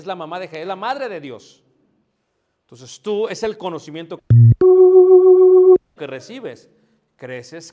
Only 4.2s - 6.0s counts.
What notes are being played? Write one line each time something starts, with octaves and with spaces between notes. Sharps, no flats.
A#2
F#4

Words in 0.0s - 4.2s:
es la mamá de es la madre de Dios. Entonces tú es el conocimiento